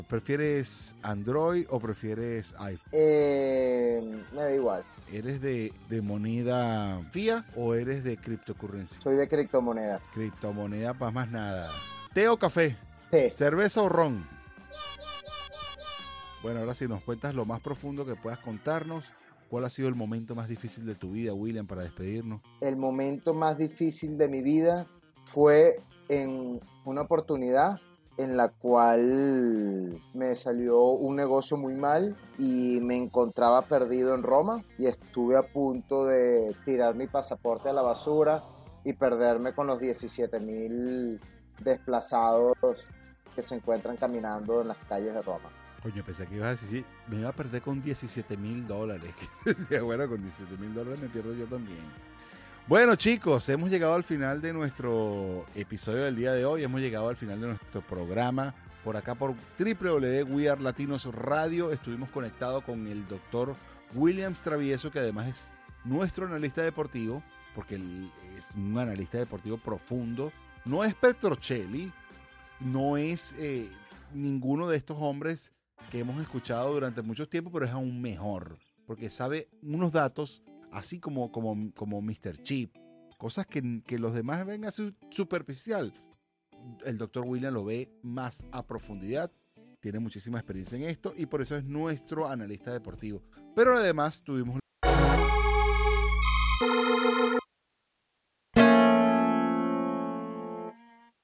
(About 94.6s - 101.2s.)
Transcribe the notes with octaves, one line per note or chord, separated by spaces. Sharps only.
A1 C#3 E3 A#4 C#5 F#5
G#4 C#6
C6 D#6
B3 A4 A#4
F3 A3 A#3 C#4